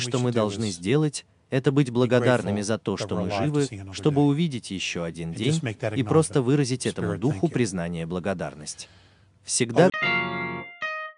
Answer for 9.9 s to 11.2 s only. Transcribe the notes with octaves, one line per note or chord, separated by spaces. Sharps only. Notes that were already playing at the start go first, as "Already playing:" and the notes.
D#5
F#2 C#3 F3 A#3 C#4 F5
D#5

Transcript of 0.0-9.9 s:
что мы должны сделать, это быть благодарными за то, что мы живы, чтобы увидеть еще один день и просто выразить этому духу признание благодарность. Всегда